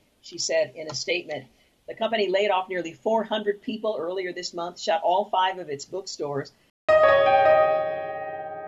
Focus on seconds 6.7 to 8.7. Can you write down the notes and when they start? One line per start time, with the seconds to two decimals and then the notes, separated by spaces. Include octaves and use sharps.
6.89 D#5
7.03 C#5
7.08 D#5
7.26 G5
7.45 D#5